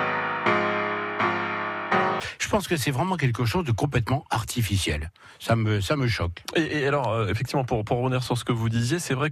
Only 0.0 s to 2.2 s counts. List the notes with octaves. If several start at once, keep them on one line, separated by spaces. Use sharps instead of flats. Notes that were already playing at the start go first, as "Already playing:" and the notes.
Already playing: G#1 G#2 D#3 F#3 B3
G#1 G#2 F3 G#3
G#1 G#2 F3
A#1 G#2 D#3 F#3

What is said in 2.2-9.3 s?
je pense que c'est vraiment quelque chose de complètement artificiel. Ça me, ça me choque. Et, et alors, euh, effectivement, pour, pour revenir sur ce que vous disiez, c'est vrai